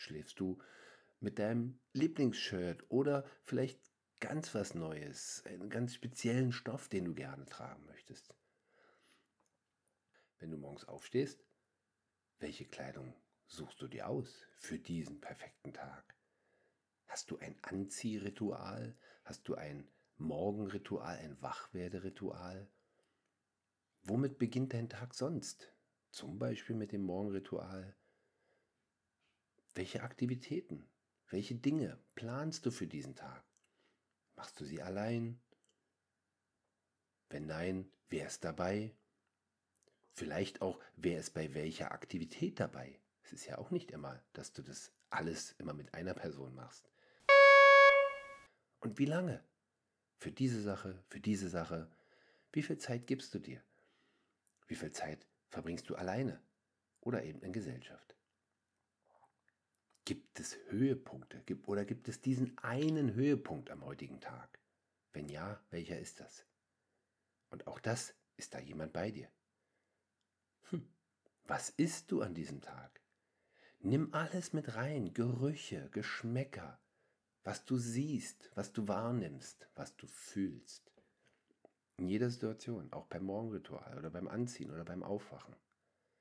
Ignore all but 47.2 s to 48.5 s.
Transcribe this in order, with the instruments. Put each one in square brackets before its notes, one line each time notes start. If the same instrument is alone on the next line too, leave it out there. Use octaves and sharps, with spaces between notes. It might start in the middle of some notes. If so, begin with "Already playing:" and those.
[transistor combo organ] C#5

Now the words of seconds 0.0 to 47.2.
Schläfst du mit deinem Lieblingsshirt oder vielleicht ganz was Neues, einen ganz speziellen Stoff, den du gerne tragen möchtest. Wenn du morgens aufstehst, welche Kleidung suchst du dir aus für diesen perfekten Tag? Hast du ein Anziehritual? Hast du ein Morgenritual, ein Wachwerderitual? Womit beginnt dein Tag sonst? Zum Beispiel mit dem Morgenritual. Welche Aktivitäten welche Dinge planst du für diesen Tag? Machst du sie allein? Wenn nein, wer ist dabei? Vielleicht auch, wer ist bei welcher Aktivität dabei? Es ist ja auch nicht immer, dass du das alles immer mit einer Person machst.